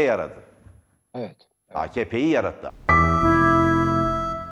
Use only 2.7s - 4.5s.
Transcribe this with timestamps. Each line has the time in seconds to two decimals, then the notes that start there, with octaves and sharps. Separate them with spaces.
2.89 E2 E5 D6 B6
3.21 F1 E4